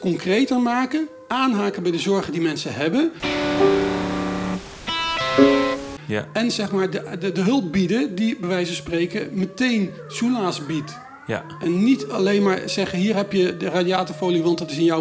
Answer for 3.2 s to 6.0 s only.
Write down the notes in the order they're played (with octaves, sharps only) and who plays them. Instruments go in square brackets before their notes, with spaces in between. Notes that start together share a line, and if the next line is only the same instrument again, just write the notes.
[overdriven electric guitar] F#3 D4
[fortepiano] G4
[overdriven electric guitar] E4
C5 E5
[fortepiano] C#4 G#4